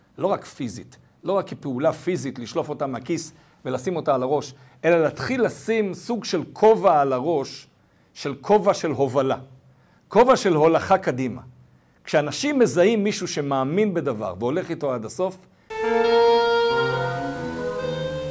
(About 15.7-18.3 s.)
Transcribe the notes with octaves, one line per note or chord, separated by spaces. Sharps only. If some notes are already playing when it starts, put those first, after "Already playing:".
Already playing: A4
A#3
A#3 A#4
A#3
A#3
C3
F3 B4
C#3
E2
G#3
D#2 C5
D3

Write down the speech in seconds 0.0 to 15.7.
לא רק פיזית, לא רק כפעולה פיזית, לשלוף אותה מהכיס ולשים אותה על הראש, אלא להתחיל לשים סוג של כובע על הראש, של כובע של הובלה. כובע של הולכה קדימה. כשאנשים מזהים מישהו שמאמין בדבר והולך איתו עד הסוף,